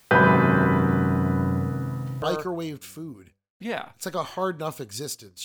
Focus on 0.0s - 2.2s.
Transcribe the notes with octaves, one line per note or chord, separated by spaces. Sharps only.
G#1 F#2 C3 B4 B5 G6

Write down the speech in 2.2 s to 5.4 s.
microwaved food. Yeah, It's like a hard enough existence.